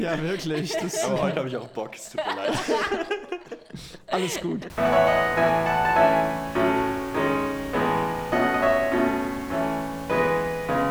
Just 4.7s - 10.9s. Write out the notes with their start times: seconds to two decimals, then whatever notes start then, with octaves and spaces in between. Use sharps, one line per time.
4.77 A2 E3 B3 E5
4.85 F#5
4.92 C#5 E5
5.07 D#5 F#5
5.37 A2 E3 B3 E5 G#5
5.66 F#5 A5
5.85 A5
5.96 E3 A3 C#4 E5 G#5
6.55 A2 F#3 A3 C#4
7.14 D#3 G#3 C#4
7.73 A2 E3 G#3 B3
8.32 B2 A3 C#4 D#5 F#5
8.54 D#5
8.62 C#5 E5
8.92 B2 A3 C#4
9.50 E3 A3 C#4
10.10 E3 G#3 B3 B4 D#5
10.69 C#3 G#3 B3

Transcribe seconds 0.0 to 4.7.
Ja, wirklich. Das Aber heute habe ich auch Bock, es tut mir leid. alles gut.